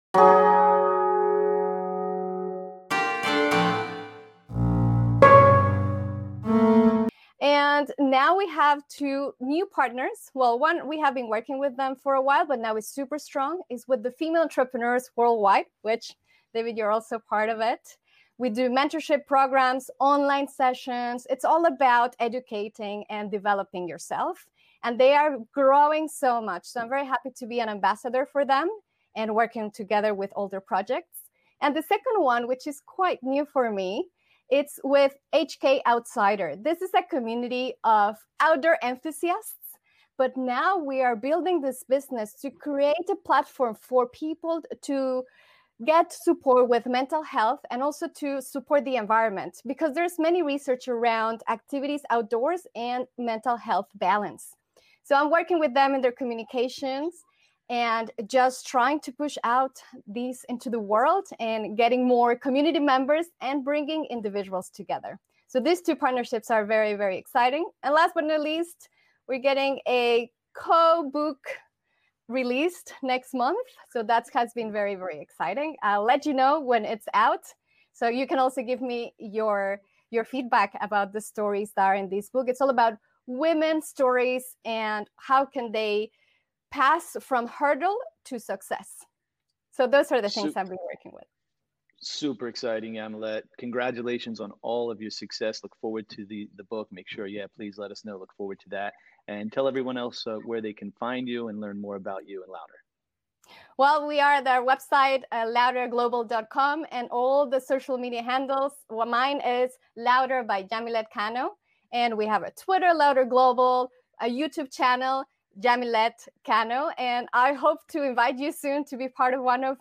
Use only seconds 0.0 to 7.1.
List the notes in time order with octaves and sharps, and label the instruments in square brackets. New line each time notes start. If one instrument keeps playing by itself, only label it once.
[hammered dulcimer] F#3 G#4
[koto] A#3 F4 G4
D4 A4 C5 D5
A2 F3 A3 B3 C4 D5
[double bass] A#1
[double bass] G2 B2 [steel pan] C#5
[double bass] A3 A#3